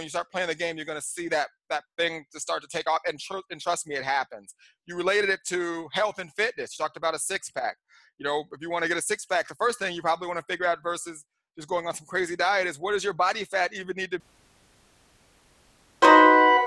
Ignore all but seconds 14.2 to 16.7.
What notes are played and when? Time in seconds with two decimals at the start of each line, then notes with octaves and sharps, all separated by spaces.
16.02 D#4 F#4 B4 C5 F#5 B5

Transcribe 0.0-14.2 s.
When you start playing the game, you're going to see that that thing to start to take off. And, tr- and trust me, it happens. You related it to health and fitness. You talked about a six pack. You know, if you want to get a six pack, the first thing you probably want to figure out versus just going on some crazy diet is what does your body fat even need to